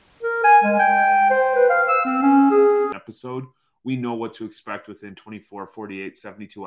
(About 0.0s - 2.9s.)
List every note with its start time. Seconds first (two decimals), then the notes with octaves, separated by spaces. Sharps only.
0.23 A#4
0.44 G#5
0.64 G#3
0.79 G5
1.31 C5
1.56 B4
1.70 F5
1.88 E6
2.06 C4
2.22 C#4
2.51 G#4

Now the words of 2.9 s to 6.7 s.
episode, we know what to expect within 24, 48, 72